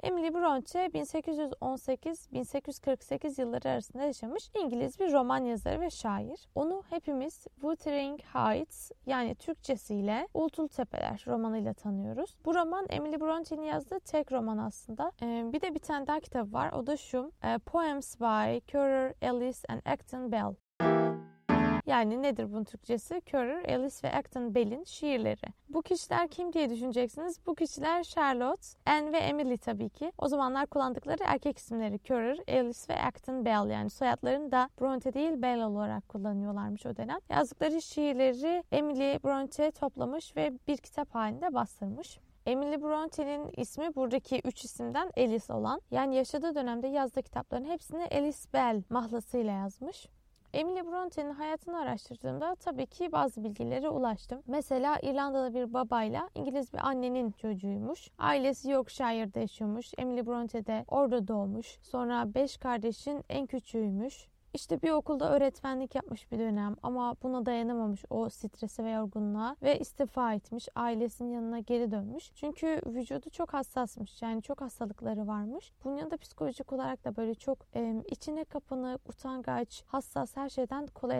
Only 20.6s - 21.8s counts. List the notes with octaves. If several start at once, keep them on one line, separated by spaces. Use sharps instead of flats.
E3 A#3 E4 G4
E2 D3 A3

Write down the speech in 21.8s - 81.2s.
Yani nedir bunun Türkçesi? Currer, Ellis ve Acton Bell'in şiirleri. Bu kişiler kim diye düşüneceksiniz. Bu kişiler Charlotte, Anne ve Emily tabii ki. O zamanlar kullandıkları erkek isimleri Currer, Ellis ve Acton Bell yani soyadlarını da Bronte değil Bell olarak kullanıyorlarmış o dönem. Yazdıkları şiirleri Emily Bronte toplamış ve bir kitap halinde bastırmış. Emily Bronte'nin ismi buradaki üç isimden Alice olan. Yani yaşadığı dönemde yazdığı kitapların hepsini Alice Bell mahlasıyla yazmış. Emily Bronte'nin hayatını araştırdığımda tabii ki bazı bilgilere ulaştım. Mesela İrlandalı bir babayla İngiliz bir annenin çocuğuymuş. Ailesi Yorkshire'da yaşıyormuş. Emily Bronte de orada doğmuş. Sonra beş kardeşin en küçüğüymüş. İşte bir okulda öğretmenlik yapmış bir dönem ama buna dayanamamış o strese ve yorgunluğa ve istifa etmiş. Ailesinin yanına geri dönmüş. Çünkü vücudu çok hassasmış. Yani çok hastalıkları varmış. Bunun yanında psikolojik olarak da böyle çok e, içine kapanık, utangaç, hassas her şeyden kolay